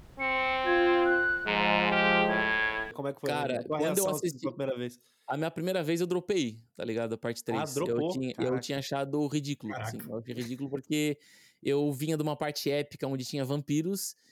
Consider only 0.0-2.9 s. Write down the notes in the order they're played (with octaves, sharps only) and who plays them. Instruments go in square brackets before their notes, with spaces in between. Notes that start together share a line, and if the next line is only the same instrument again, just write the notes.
[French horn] C4 [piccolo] C#7
[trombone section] F4 [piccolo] G#6
[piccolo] F#6
[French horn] G#2 [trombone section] F3 G#3 [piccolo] A#5
[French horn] G4 [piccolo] F6
[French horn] A2 [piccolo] G#6